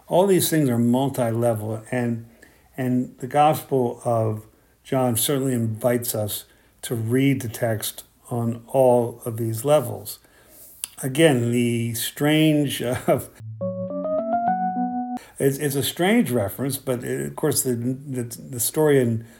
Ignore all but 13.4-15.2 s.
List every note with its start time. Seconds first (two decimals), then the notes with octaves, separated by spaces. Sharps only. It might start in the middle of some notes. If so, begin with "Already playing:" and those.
Already playing: A2
13.61 F#3 C#5
13.90 C#4 D5
14.04 D#5
14.18 A#3 E5
14.33 F5
14.48 F#3 F#5
14.76 B3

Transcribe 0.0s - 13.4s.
All these things are multi-level, and and the Gospel of John certainly invites us to read the text on all of these levels again, the strange, uh,